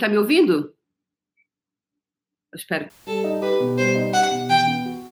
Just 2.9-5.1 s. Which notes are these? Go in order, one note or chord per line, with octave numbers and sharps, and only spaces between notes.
G3 A4
D#4
G4 B4
B2
G3 C5
D#4
G4 F#5
B2
E3 G5
B3
F#4